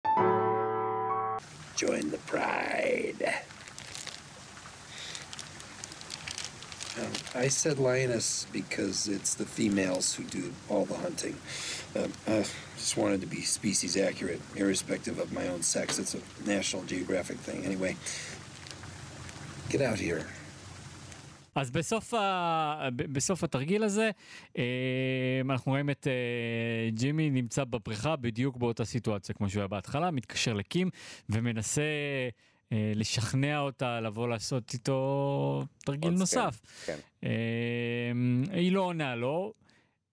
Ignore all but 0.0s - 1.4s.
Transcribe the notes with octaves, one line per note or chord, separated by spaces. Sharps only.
A5
A2 F#3 A3 B5
C#6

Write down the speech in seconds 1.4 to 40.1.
Join the pride. Um, I said lioness because it's the females who do all the hunting. Um, I just wanted to be species accurate, irrespective of my own sex. It's a National Geographic thing. Anyway, get out here. אז בסוף, ה... בסוף התרגיל הזה אה, אנחנו רואים את אה, ג'ימי נמצא בבריכה בדיוק באותה סיטואציה כמו שהוא היה בהתחלה, מתקשר לקים ומנסה אה, לשכנע אותה לבוא לעשות איתו תרגיל נוסף. כן, היא לא עונה לו.